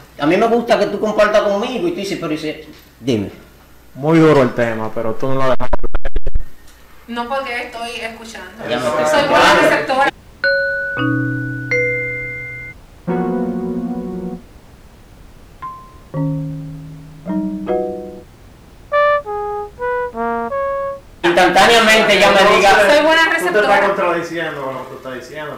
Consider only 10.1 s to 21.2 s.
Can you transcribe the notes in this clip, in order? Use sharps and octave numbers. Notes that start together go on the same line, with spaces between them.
C#5 F#6
B2 C#4 D#4
B4 C7
F3 F#3 A#3 B3 F#4
C6
D#3 C#4
F#3 G3 D#4
F4 F#4 B4 D#5 F#5
D5
G#4
B4
A#3
C#5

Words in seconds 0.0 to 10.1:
a mí me gusta que tú compartas conmigo, y tú dices, pero dice, dime. Muy duro el tema, pero tú no lo dejas. No porque estoy escuchando. Ya me Soy estoy buena receptora.